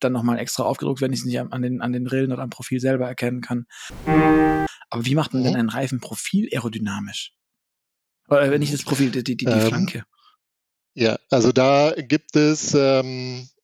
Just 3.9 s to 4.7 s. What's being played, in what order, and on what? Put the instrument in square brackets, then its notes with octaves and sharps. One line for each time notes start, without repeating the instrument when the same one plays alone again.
[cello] D#3 [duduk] G4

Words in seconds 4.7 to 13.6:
Aber wie macht man mhm. denn ein Reifenprofil aerodynamisch? Oder wenn nicht das Profil, die, die, die ähm, Flanke. Ja, also da gibt es ähm,